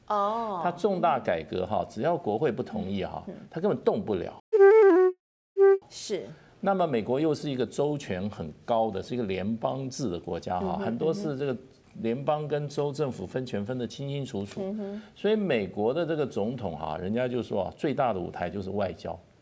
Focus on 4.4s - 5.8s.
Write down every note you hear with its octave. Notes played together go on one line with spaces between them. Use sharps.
A4
G4
A4
G4
E4
F#4
G4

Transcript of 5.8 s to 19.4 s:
是，那么美国又是一个州权很高的，是一个联邦制的国家哈，很多是这个联邦跟州政府分权分得清清楚楚，所以美国的这个总统哈，人家就说啊，最大的舞台就是外交。